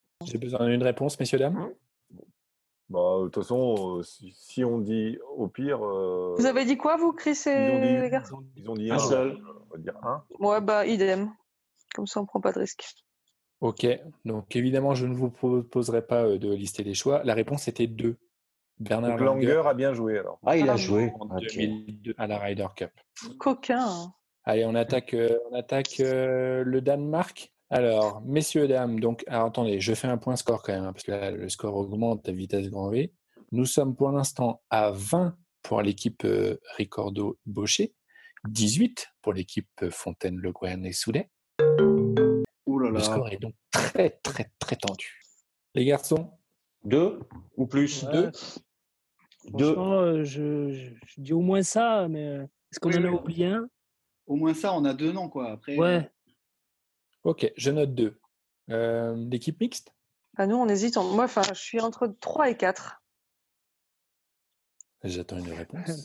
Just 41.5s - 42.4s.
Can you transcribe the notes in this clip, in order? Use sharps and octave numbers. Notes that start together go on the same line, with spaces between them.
D3 A#4
A3 G4
A#2
C4 A4